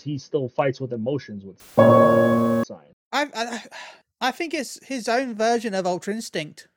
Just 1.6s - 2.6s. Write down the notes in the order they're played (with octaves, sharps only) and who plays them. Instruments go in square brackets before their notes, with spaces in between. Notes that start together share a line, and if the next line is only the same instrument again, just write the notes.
[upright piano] A#2 C#5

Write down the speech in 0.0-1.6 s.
he still fights with emotions with